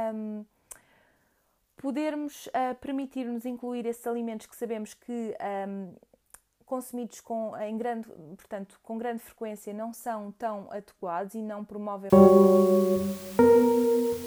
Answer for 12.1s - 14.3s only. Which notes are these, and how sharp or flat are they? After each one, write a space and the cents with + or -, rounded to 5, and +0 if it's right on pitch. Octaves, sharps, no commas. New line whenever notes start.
G3 +0 F#4 +0 C#5 +10
B3 +5 A#4 +0